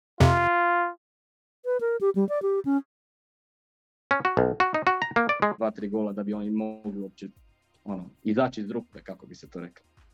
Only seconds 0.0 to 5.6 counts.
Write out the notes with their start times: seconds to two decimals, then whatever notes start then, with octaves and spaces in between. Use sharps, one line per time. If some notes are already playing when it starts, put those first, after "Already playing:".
0.20 F2 C3 F4
1.65 B4
1.81 A#4
2.01 G4
2.15 G3
2.29 D5
2.42 G4
2.65 C#4
4.11 C#4
4.25 F#4
4.37 B1
4.60 F#4
4.74 D#4
4.87 F#4
5.02 A#5
5.16 A#3
5.29 D5
5.42 G#3